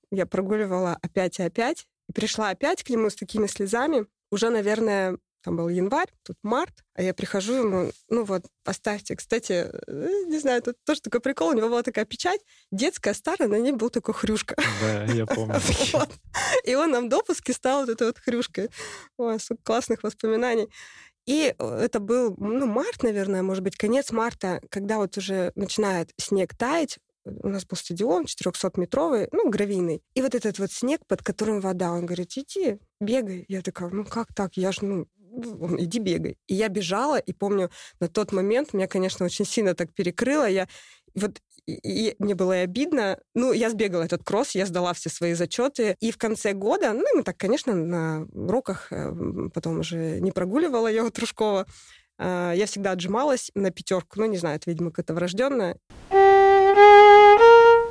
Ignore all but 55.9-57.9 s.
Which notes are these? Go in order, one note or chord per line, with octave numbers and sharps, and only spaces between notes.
G4
G#4
A#4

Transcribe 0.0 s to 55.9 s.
Я прогуливала опять и опять. И пришла опять к нему с такими слезами. Уже, наверное, там был январь, тут март, а я прихожу ему, ну вот, поставьте. Кстати, э, не знаю, тут тоже такой прикол, у него была такая печать детская, старая, на ней был такой хрюшка. Да, я помню. вот. И он нам допуски стал вот этой вот хрюшкой. Ой, классных воспоминаний. И это был, ну, март, наверное, может быть, конец марта, когда вот уже начинает снег таять, у нас был стадион 400-метровый, ну, гравийный. И вот этот вот снег, под которым вода, он говорит, иди, бегай. Я такая, ну как так? Я же, ну, иди бегай. И я бежала, и помню, на тот момент меня, конечно, очень сильно так перекрыло. Я вот и мне было и обидно. Ну, я сбегала этот кросс, я сдала все свои зачеты. И в конце года, ну, мы так, конечно, на уроках э, потом уже не прогуливала я у Трушкова. Э, я всегда отжималась на пятерку. Ну, не знаю, это, видимо, какое-то врожденное.